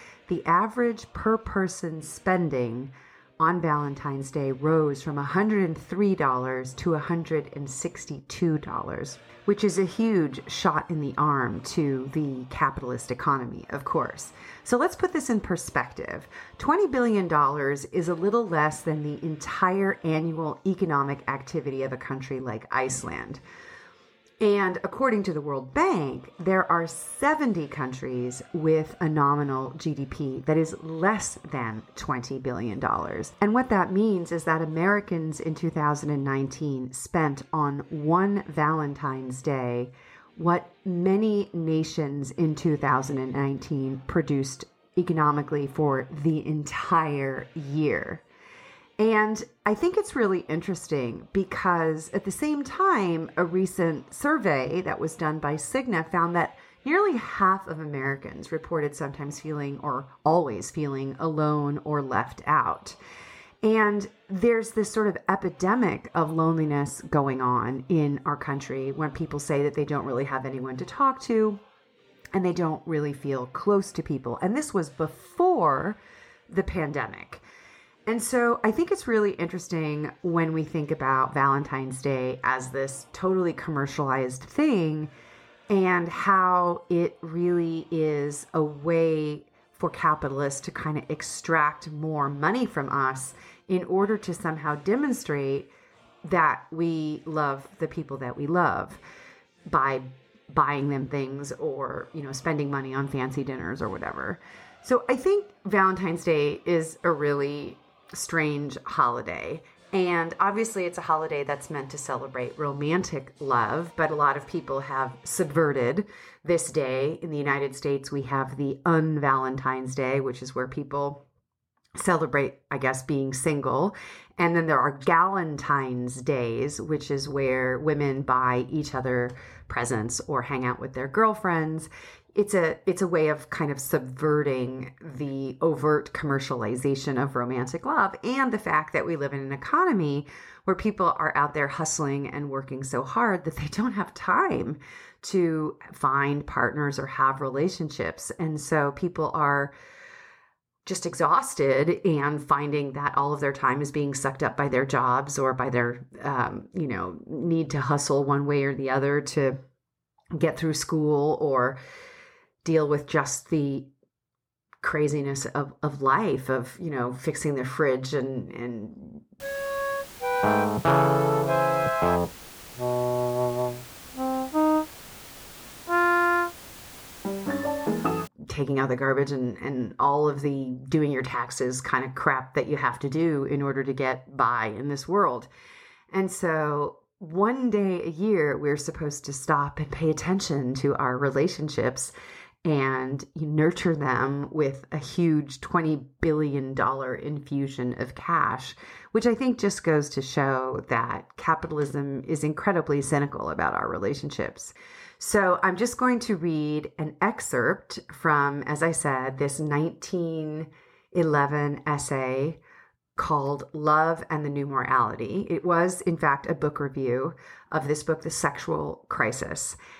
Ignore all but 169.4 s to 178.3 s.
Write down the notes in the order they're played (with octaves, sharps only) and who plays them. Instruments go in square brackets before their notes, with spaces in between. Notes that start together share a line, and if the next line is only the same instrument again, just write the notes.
[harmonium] C#5
B4 G5
[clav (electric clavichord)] G#2 A3
[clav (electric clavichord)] C#3 E3 [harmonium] A4
[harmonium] C5 E5 G#5
[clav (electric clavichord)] F2
[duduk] B2
C4
D#4
[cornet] F4
[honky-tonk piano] G3
G2 C#4 A6
C#4 D5 A5
E3 G#3 A#3
F#2 E3 F#4 A4 D#6 E7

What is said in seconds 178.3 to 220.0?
taking out the garbage and and all of the doing your taxes kind of crap that you have to do in order to get by in this world. And so one day a year we're supposed to stop and pay attention to our relationships and you nurture them with a huge $20 billion infusion of cash, which I think just goes to show that capitalism is incredibly cynical about our relationships. So I'm just going to read an excerpt from, as I said, this 1911 essay called Love and the New Morality. It was, in fact, a book review of this book, The Sexual Crisis.